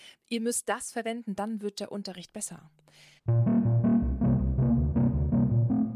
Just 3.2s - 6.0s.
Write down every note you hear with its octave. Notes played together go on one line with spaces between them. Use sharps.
A#2
G3 A#3
A#2
G3 A#3
C2
C3 G3 A#3
C2
C3 G3 A#3
D2
C3 G3 A#3
D2
C3 G3 A#3
A#2
A3 C4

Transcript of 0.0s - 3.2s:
Ihr müsst das verwenden, dann wird der Unterricht besser.